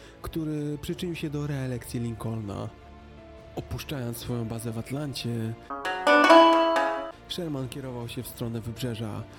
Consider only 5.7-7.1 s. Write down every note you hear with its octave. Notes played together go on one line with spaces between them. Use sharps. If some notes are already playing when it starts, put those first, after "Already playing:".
Already playing: C#3
F#3
B3 D4
F#4
C#3 E4
C#3
C#3